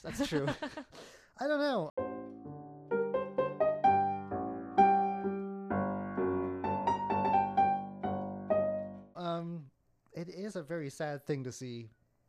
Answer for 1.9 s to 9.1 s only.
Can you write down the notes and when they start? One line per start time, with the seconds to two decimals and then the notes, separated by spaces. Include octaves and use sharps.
1.97 A1 C5
2.45 D3
2.91 G3 A#4
3.14 C5
3.38 D3 C5
3.60 D#5
3.84 G2 G5
4.31 A1
4.77 G3 G5
5.24 G3
5.70 G1
6.17 F#2
6.64 G1 A5
6.87 A#5
7.10 G1 A5
7.25 A5
7.33 G5
7.57 G1 G5
8.03 G1 F#5
8.50 G1 D#5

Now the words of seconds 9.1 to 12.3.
Um, it is a very sad thing to see